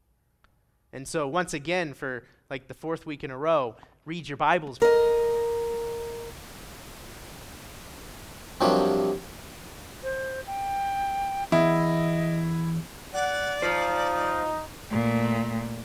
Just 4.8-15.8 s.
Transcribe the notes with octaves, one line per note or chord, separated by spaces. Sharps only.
A#4 D#5
G2 C3 F3 F#3 A#3
C5
G5
E2 E4 D#5
D5 F#5
D#4 F4 C5
A#2 A3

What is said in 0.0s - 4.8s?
And so, once again, for like the fourth week in a row, read your Bibles,